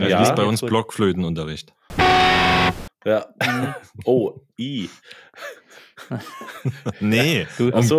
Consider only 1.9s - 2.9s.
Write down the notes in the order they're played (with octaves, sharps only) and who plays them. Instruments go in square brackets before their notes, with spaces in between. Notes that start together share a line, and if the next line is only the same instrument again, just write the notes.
[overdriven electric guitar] F2 F#4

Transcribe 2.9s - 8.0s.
Ja. Oh, i. Nee, Du- um so.